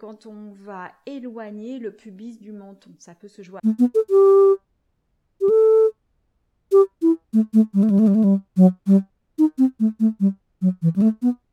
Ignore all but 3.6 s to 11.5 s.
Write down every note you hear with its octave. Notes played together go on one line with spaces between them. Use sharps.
A3
B3
A4
G4
G4
A4
G4
E4
A3
A3
G3
A3
G3
A3
G3
A3
G3
F#3
G3
D#4
C4
A3
A3
G3
F#3
E3
G3
A3
B3